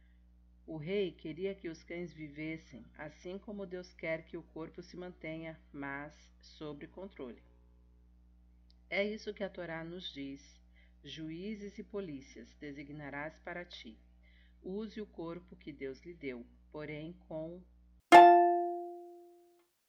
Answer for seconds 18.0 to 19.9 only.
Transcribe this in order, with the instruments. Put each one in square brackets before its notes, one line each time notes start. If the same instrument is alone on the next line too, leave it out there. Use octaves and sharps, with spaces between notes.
[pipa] F4 A5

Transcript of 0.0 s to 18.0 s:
O rei queria que os cães vivessem, assim como Deus quer que o corpo se mantenha, mas sob controle. É isso que a Torá nos diz: juízes e polícias designarás para ti. Use o corpo que Deus lhe deu, porém com